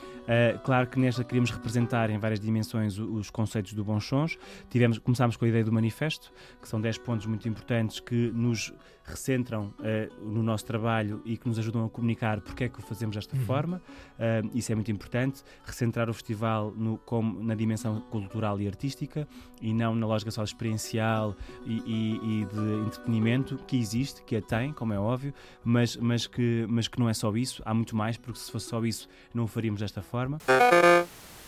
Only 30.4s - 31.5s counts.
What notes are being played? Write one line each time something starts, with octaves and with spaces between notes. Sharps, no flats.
C3
B3
F3
F3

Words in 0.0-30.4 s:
Uh, claro que nesta queríamos representar em várias dimensões os, os conceitos do Bons Sons. Tivemos, começámos com a ideia do manifesto, que são 10 pontos muito importantes que nos recentram uh, no nosso trabalho e que nos ajudam a comunicar porque é que o fazemos desta uhum. forma. Uh, isso é muito importante. Recentrar o festival no, como, na dimensão cultural e artística e não na lógica só experiencial e, e, e, de entretenimento, que existe, que a tem, como é óbvio, mas, mas, que, mas que não é só isso. Há muito mais, porque se fosse só isso, não o faríamos desta forma.